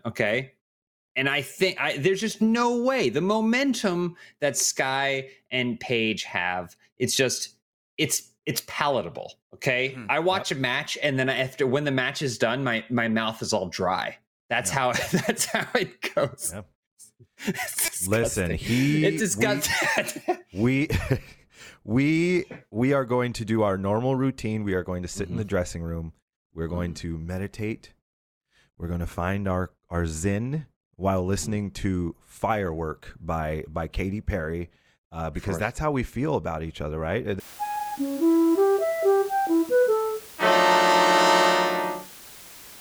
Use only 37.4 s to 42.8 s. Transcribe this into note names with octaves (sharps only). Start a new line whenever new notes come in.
G#5
G#5
C#4
E4
G4
E5
G4
G5
E4
B4
A4
D#3 F3 F#3 A3 D4 D#4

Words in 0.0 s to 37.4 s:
Okay. And I think I, there's just no way the momentum that Sky and Page have. It's just it's it's palatable. Okay, Mhm. I watch a match and then after when the match is done, my my mouth is all dry. That's how that's how it goes. Yep. Listen, he it's disgusting. we we we are going to do our normal routine. We are going to sit in the Mm-hmm. dressing room. We're going to meditate. We're going to find our our zen while listening to Firework by by Katy Perry. Uh, because that's how we feel about each other, right?